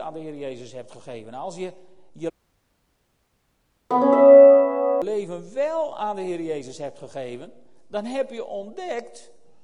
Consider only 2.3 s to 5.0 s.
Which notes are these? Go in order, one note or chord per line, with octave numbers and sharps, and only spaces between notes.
B3
C#4
E5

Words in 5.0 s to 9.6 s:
leven wel aan de Heer Jezus hebt gegeven, dan heb je ontdekt